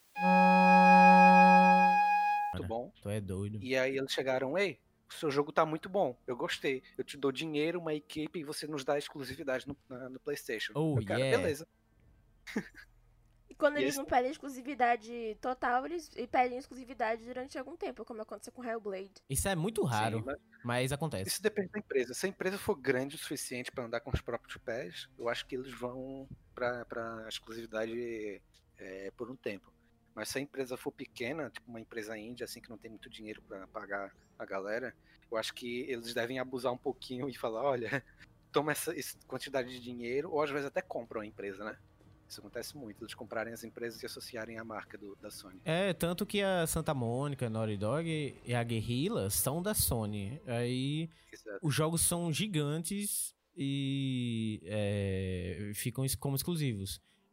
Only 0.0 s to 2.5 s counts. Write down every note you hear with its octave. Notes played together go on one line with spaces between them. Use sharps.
F#3 G#5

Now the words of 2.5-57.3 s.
muito bom. Tu é doido. E aí eles chegaram, ei, o seu jogo tá muito bom, eu gostei. Eu te dou dinheiro, uma equipe e você nos dá exclusividade no, no PlayStation. Oh, cara, yeah. beleza. E quando eles não pedem exclusividade total, eles pedem exclusividade durante algum tempo, como aconteceu com Hellblade. Isso é muito raro, Sim, mas, mas, acontece. Isso depende da empresa. Se a empresa for grande o suficiente para andar com os próprios pés, eu acho que eles vão para exclusividade é, por um tempo. Mas se a empresa for pequena, tipo uma empresa índia, assim, que não tem muito dinheiro para pagar a galera, eu acho que eles devem abusar um pouquinho e falar, olha, toma essa, essa quantidade de dinheiro, ou às vezes até compram a empresa, né? Isso acontece muito, eles comprarem as empresas e associarem a marca do, da Sony. É, tanto que a Santa Mônica, a Naughty Dog e a Guerrilla são da Sony. Aí Exato. os jogos são gigantes e é, ficam como exclusivos.